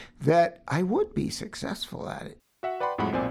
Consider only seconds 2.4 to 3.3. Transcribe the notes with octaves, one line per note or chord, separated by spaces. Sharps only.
F#4 E5 F#5
B4 D5 F#5 G5 B5 C6
F2 A2 F#3 G#3 F#5 B5
B1 A#2 C4 C5 D5 G#5